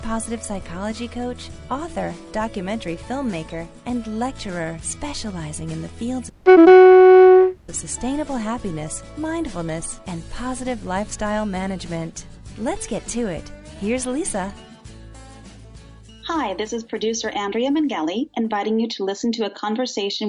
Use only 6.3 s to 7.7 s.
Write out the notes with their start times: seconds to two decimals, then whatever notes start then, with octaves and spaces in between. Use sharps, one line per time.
6.47 F#4
6.57 E4
6.67 F#4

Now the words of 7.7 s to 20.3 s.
of sustainable happiness, mindfulness, and positive lifestyle management. Let's get to it. Here's Lisa. Hi, this is producer Andrea Mangeli inviting you to listen to a conversation